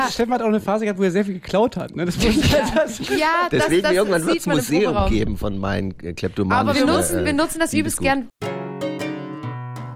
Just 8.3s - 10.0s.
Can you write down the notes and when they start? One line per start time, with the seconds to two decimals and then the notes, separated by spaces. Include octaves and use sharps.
8.42 C#3 E3 F#3 F4 G#4 C#5
8.81 D#4 C#5
8.99 D3 D#4 D5
9.43 B2
9.76 D2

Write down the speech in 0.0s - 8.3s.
hat, Steffen hat auch eine Phase gehabt, wo er sehr viel geklaut hat. Ne? Das muss das, ja, deswegen das, das irgendwann wird es Museum geben von meinen äh, kleptomanischen Aber wir nutzen, äh, wir nutzen das übelst gern.